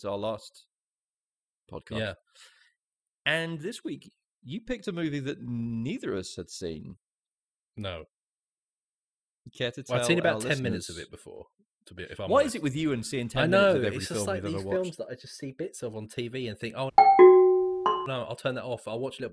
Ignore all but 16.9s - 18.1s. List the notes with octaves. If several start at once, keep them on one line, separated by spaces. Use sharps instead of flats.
G5
F#4
C6